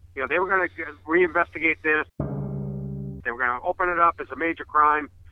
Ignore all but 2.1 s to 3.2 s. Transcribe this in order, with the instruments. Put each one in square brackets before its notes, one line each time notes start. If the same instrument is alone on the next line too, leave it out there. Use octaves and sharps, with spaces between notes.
[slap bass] C#2 G3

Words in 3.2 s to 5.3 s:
They were going to open it up as a major crime